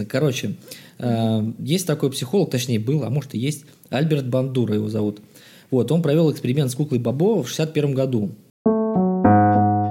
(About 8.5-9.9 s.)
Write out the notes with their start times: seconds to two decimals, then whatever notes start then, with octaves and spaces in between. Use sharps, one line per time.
8.66 A3
8.95 F#3
9.25 G#2
9.55 G#2